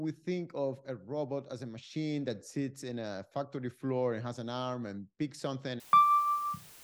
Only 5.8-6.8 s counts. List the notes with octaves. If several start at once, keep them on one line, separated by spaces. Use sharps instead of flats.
D6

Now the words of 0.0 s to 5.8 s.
we think of a robot as a machine that sits in a factory floor and has an arm and picks something